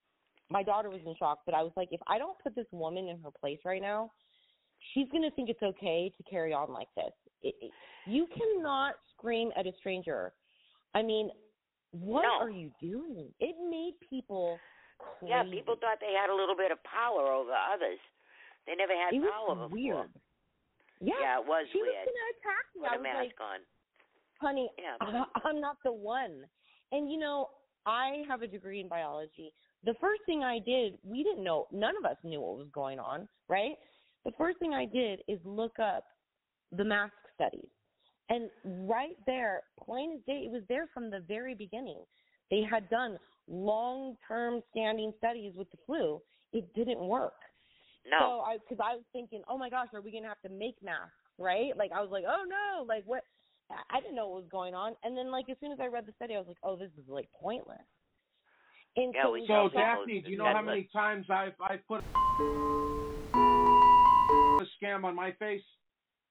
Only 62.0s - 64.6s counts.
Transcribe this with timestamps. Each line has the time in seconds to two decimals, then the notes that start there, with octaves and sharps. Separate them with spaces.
62.15 C6
62.39 D4 A4
63.34 B3 F4 G#4 B5
63.66 B5
63.82 B5
64.05 C6
64.29 D4 A4 B5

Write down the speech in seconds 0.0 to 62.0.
my daughter was in shock, but I was like, if I don't put this woman in her place right now, she's going to think it's okay to carry on like this. It, it, you cannot scream at a stranger. I mean, what No. are you doing? It made people crazy. Yeah, people thought they had a little bit of power over others. They never had it was power before. weird. Yeah, Yeah, it was she weird. was going to attack me. Put a mask like, on. honey, Yeah. I'm not the one. And you know, I have a degree in biology. The first thing I did, we didn't know, none of us knew what was going on, right? The first thing I did is look up the mask studies. And right there, plain as day, it was there from the very beginning. They had done long-term standing studies with the flu. It didn't work. No. So I, because I was thinking, oh my gosh, are we gonna have to make masks, right? Like I was like, oh no, like what? I- I didn't know what was going on. And then like as soon as I read the study, I was like, oh, this is like pointless. And Yeah, so, we So, Daphne, do you know how many times I've I've put